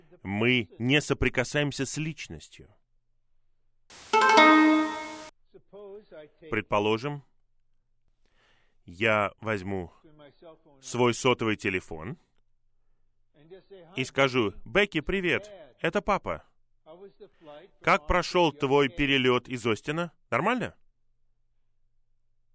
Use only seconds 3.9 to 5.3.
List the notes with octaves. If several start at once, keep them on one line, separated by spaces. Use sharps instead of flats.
A4
C5
A4
D#4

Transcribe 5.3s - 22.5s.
Предположим, я возьму свой сотовый телефон и "Hi, скажу, «Бекки, привет, это папа. Как прошел твой Yosemite?" перелет из Остина? Нормально?»